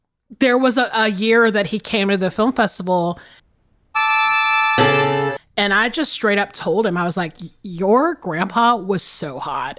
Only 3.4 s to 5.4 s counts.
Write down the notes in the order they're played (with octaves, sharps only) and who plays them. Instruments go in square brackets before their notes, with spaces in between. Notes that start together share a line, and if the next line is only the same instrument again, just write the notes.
[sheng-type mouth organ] A5 D6 E6
[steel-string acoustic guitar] C#3 A4